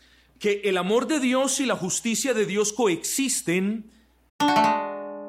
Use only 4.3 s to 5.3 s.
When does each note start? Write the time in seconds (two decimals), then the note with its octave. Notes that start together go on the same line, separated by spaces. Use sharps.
4.40 D4
4.48 F#4
4.56 A3
4.64 G#3